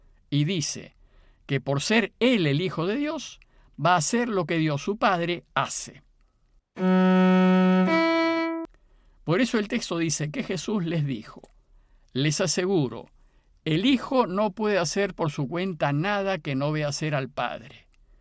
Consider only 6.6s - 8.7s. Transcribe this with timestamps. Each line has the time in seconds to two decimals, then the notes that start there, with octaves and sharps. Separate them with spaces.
6.80 F#3
7.90 E4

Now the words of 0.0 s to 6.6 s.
y dice que por ser Él el Hijo de Dios, va a hacer lo que Dios su Padre hace.